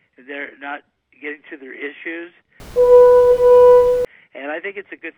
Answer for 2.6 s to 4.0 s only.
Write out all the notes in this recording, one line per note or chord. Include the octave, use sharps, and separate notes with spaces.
B4
B4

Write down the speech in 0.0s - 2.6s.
they're not getting to their issues,